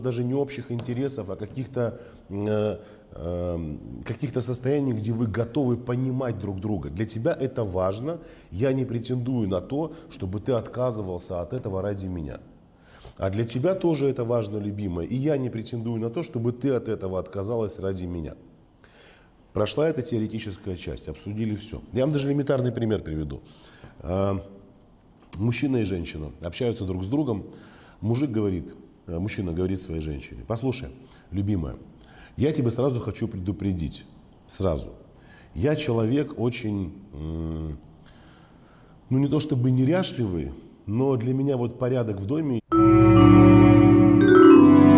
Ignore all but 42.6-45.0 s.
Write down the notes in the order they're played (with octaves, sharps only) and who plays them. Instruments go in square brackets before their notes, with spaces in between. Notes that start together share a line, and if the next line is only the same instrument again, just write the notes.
[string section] B1 A2 F#3 [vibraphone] E4
[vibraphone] D4
G4
F#4
E4
D4
[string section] G1 G2 E3 B3 E4 [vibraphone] C4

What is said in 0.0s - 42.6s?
даже не общих интересов, а каких-то э, э, каких состояний, где вы готовы понимать друг друга. Для тебя это важно. Я не претендую на то, чтобы ты отказывался от этого ради меня. А для тебя тоже это важно, любимая. И я не претендую на то, чтобы ты от этого отказалась ради меня. Прошла эта теоретическая часть, обсудили все. Я вам даже элементарный пример приведу. А, мужчина и женщина общаются друг с другом. Мужик говорит, а, мужчина говорит своей женщине, послушай, любимая, я тебе сразу хочу предупредить, сразу. Я человек очень, ну не то чтобы неряшливый, но для меня вот порядок в доме